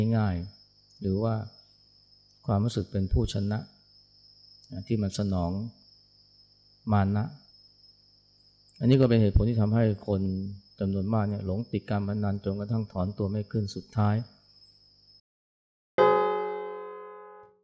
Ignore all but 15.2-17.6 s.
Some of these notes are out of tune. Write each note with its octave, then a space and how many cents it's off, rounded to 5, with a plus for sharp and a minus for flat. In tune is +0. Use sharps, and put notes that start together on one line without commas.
F#3 +0 G#4 +15 C5 -35